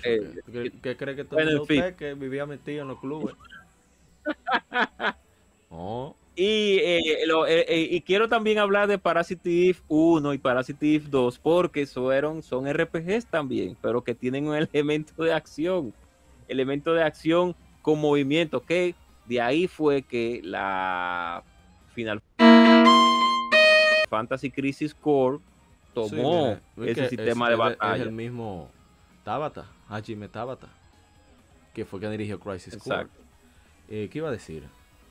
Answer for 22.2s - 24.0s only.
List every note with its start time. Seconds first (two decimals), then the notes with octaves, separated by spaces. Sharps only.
22.39 A#3 E4
22.85 C6
23.52 D#5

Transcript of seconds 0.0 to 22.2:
qué- eh, ¿tú qué- qué crees que todo bueno, el en fin. que vivía metido en los clubes? No, Y, eh, lo- eh, eh, y quiero también hablar de Parasite Eve 1 y Parasite Eve 2 porque fueron, son RPGs también, pero que tienen un elemento de acción, elemento de acción con movimiento, que de ahí fue que la Final